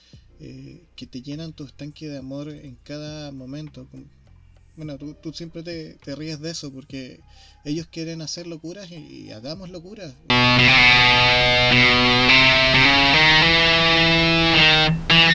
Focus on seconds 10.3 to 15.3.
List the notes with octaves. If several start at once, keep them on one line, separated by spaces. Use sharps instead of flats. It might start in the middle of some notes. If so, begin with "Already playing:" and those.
Already playing: B2
B2
C3
B2
B2
C3
C3
C#3
D#3
E3
D#3
E3